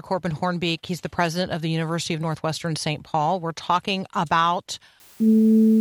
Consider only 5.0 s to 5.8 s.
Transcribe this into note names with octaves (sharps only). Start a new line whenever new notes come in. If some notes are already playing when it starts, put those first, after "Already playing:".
A3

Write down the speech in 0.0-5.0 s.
Corbin Hoornbeek. He's the president of the University of Northwestern St. Paul. We're talking about